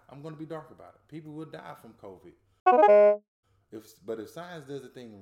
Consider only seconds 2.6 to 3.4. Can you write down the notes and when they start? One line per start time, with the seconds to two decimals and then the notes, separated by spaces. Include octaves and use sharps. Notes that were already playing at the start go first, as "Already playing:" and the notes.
2.67 F#4
2.72 B3
2.77 D#4
2.82 G#4
2.88 G#3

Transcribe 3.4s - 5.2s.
If, but if science does the thing